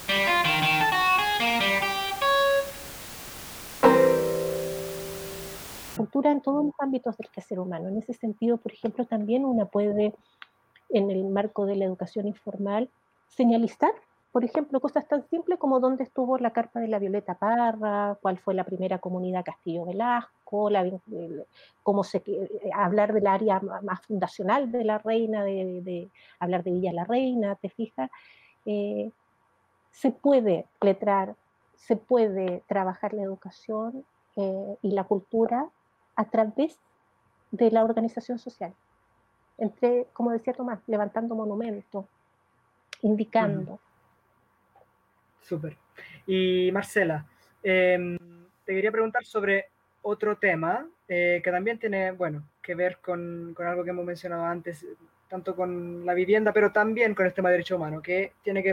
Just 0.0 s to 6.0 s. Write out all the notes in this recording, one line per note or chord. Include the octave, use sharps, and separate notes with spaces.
G3
F4
D#3
D#3
A4
F#4
G#4
A#3
G3
G4
C#5
E3 G3 C4 A#4 C5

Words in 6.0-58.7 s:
cultura en todos los ámbitos del ser humano. En ese sentido, por ejemplo, también una puede, en el marco de la educación informal, señalizar por ejemplo, cosas tan simples como dónde estuvo la carpa de la Violeta Parra, cuál fue la primera comunidad Castillo Velasco, la, cómo se, eh, hablar del área más fundacional de la reina, de, hablar de Villa la Reina, ¿te fijas? Eh, se puede letrar, se puede trabajar la educación eh, y la cultura a través de la organización social. Entre, como decía Tomás, levantando monumentos, indicando. Súper. Y Marcela, em, te quería preguntar sobre otro tema eh, que también tiene, bueno, que ver con, algo que hemos mencionado antes, tanto con la vivienda, pero también con el tema de derecho humano, que tiene que